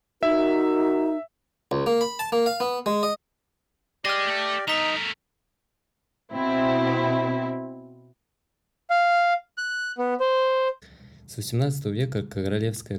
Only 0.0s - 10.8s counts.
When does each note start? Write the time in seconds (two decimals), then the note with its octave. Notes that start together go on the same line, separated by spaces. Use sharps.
0.23 D#4 F#4 A#4 E5
1.71 C#2
1.86 A#3
2.01 B5
2.19 A5
2.32 A#3
2.46 F5
2.60 B3
2.86 G#3
3.03 D#5
4.05 G4 G#4 D5 D#5 F6 A#6
4.26 A3 A4
4.68 A3 D#4 A#4 B6 F7
6.33 B2 C4 E4
8.90 F5
9.58 F#6
9.98 B3
10.20 C5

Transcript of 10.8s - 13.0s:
С XVIII века Королевская